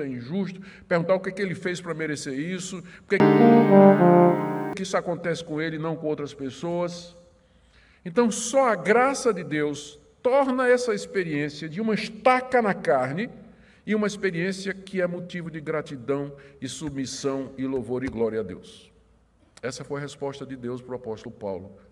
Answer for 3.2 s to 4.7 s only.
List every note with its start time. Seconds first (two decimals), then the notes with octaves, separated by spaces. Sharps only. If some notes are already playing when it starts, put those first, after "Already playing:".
Already playing: D3 G#3 D#4 G4
3.39 A#3
3.70 G3
3.99 F3